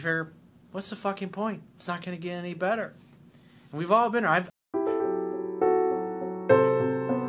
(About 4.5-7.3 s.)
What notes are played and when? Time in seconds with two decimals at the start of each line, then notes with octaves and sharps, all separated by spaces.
4.74 E4 G4
4.87 A4
5.00 F#3 G4
5.33 F#3
5.61 E4 F#4 A4
5.91 F#3
6.21 F#3
6.49 C3 A4 C5
6.80 C3
7.09 B3